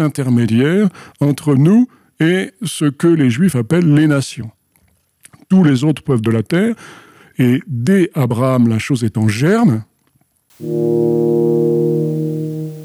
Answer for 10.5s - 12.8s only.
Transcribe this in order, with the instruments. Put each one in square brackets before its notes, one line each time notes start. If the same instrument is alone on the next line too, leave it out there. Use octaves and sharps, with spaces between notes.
[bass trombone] A#2 [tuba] D#3